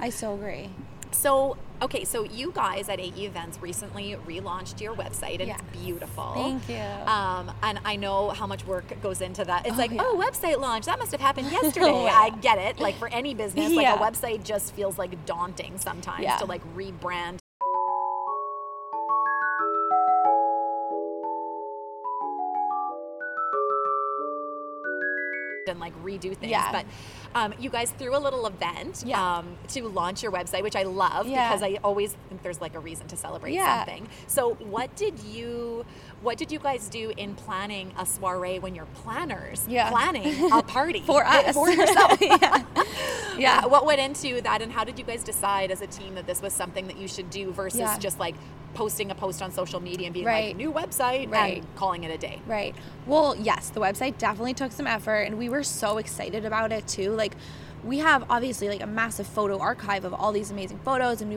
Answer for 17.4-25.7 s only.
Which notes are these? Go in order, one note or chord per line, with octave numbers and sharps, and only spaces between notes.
F#4 C#5 B5
A5
G#5
A5
G#4 D5 C#6
E4 A4 D5 A5
C#6
G#6
F#6
E4 G#4 D5 E6
E6
F#5
F#5
E4 A4 C#5 G#5
E4 G#4 B4 D5
A5
G#4 C#5
B5
D4 F#4 A4 G#5
F#5
G#5
D6
E4 B4 D5
F#6
E6
G#4 C#5 D6
E6
D6
D4 A4 D5
D4 F#4 B4 D5 F#6
G#6
B6
C#7
G#4 B6